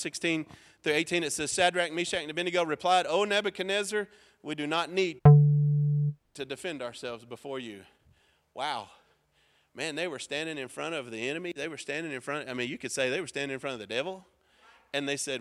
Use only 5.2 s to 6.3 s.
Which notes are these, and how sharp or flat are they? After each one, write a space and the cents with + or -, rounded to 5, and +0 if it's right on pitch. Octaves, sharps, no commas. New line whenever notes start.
D3 -5